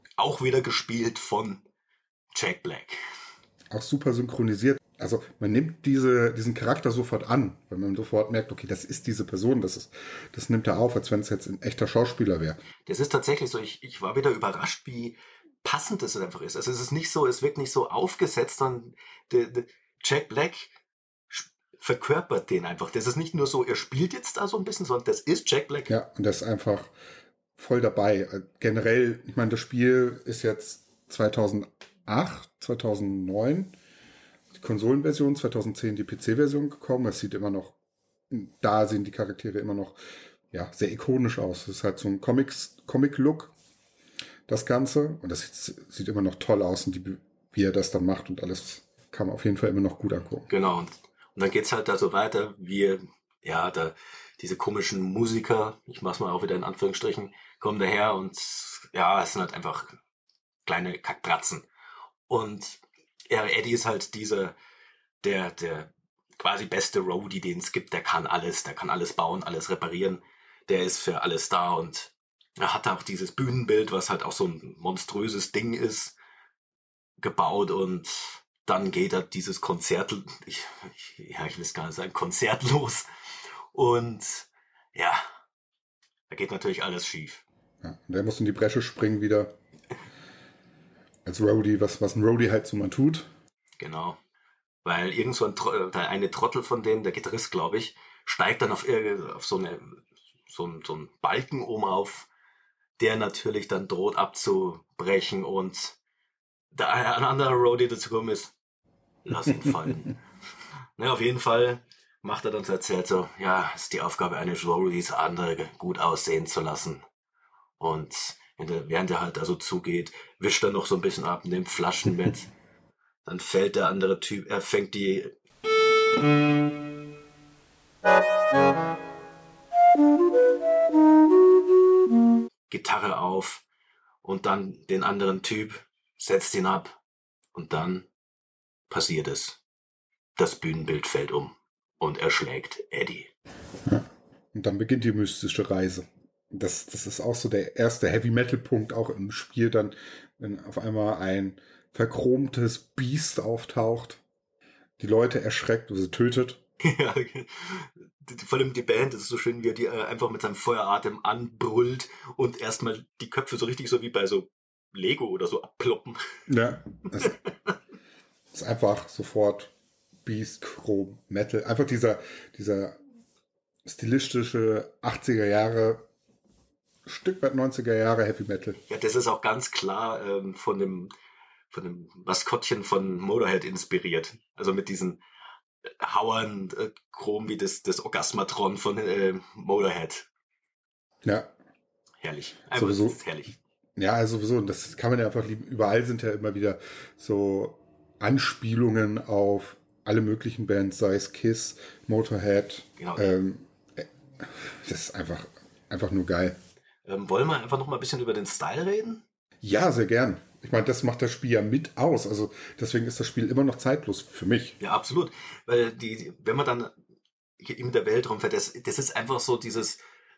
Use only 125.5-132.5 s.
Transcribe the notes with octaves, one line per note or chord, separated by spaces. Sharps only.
A4
D3
F#3 D4 G#4 B4 D#5
D#5
F#2 C#3 C#4 G#5
E3
F5
D4
F4
B4
E5
D#4
F#4
F#4
A#3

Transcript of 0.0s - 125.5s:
Auch wieder gespielt von Jack Black. Auch super synchronisiert. Also man nimmt diese, diesen Charakter sofort an, weil man sofort merkt, okay, das ist diese Person, das ist, das nimmt er auf, als wenn es jetzt ein echter Schauspieler wäre. Das ist tatsächlich so. Ich, ich war wieder überrascht, wie passend es einfach ist. Also es ist nicht so, es wirkt nicht so aufgesetzt, sondern der, der Jack Black verkörpert den einfach. Das ist nicht nur so, er spielt jetzt da so ein bisschen, sondern das ist Jack Black. Ja, und das ist einfach voll dabei. Generell, ich meine, das Spiel ist jetzt 2008, 2009 die Konsolenversion, 2010 die PC-Version gekommen. Es sieht immer noch, da sehen die Charaktere immer noch ja, sehr ikonisch aus. Es ist halt so ein Comics, Comic-Look, das Ganze. Und das sieht, sieht immer noch toll aus und die, wie er das dann macht und alles kann man auf jeden Fall immer noch gut angucken. Genau. Und, und dann geht's halt da so weiter, wie, ja, da, diese komischen Musiker, ich mach's mal auch wieder in Anführungsstrichen, kommen daher und ja, es sind halt einfach kleine Kackbratzen. Und ja, Eddie ist halt dieser, der, der quasi beste Roadie, den es gibt, der kann alles, der kann alles bauen, alles reparieren, der ist für alles da und er hat auch dieses Bühnenbild, was halt auch so ein monströses Ding ist, gebaut und dann geht er dieses Konzert, ich, ich, ja, ich will es gar nicht sagen, Konzert los und ja, da geht natürlich alles schief. Ja, und er muss in die Bresche springen wieder. Als Roadie, was, was ein Roadie halt so mal tut. Genau. Weil irgend so ein, der eine Trottel von denen, der Gitarrist, glaube ich, steigt dann auf, auf so, eine, so, ein, so einen Balken oben auf, der natürlich dann droht abzubrechen und da ein anderer Roadie dazu kommen ist, lass ihn fallen. Na, auf jeden Fall macht er dann so erzählt so, ja, ist die Aufgabe eines Roadies, andere gut aussehen zu lassen. Und während er halt also zugeht, wischt er noch so ein bisschen ab, nimmt Flaschen mit. Dann fällt der andere Typ, er fängt die